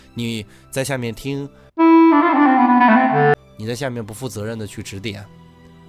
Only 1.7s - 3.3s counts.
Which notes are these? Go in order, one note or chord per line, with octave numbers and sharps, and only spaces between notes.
E4
D4
F4
E4
C4
D4
C4
B3
B3
B3
A3
C4
D3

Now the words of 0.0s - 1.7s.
你在下面听，